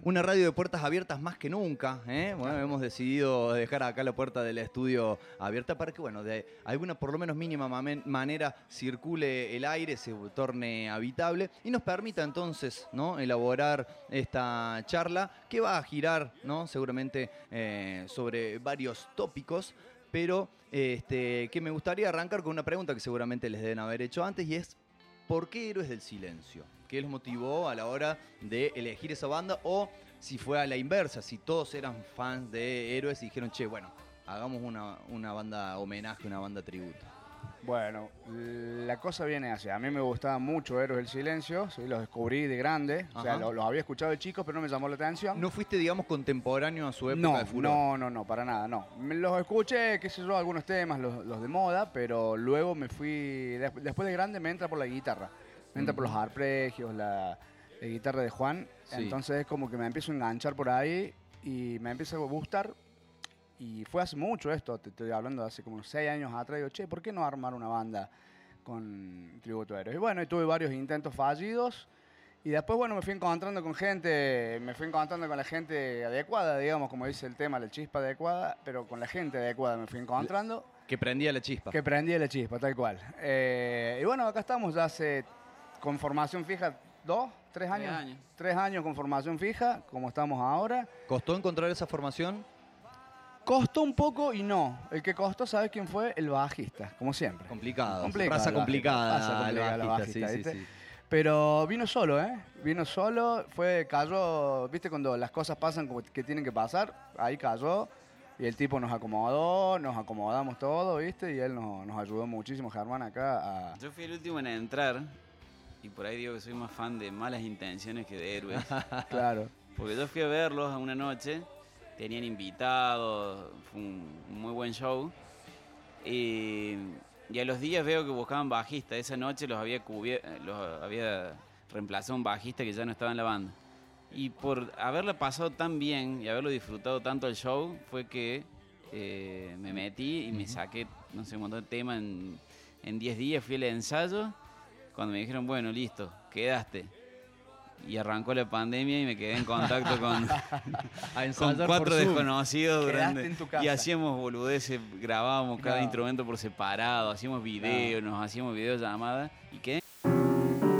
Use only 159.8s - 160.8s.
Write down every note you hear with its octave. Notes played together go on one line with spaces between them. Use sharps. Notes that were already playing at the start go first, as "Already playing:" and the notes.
E2 C3 F3 C#4
D3 F#3 G3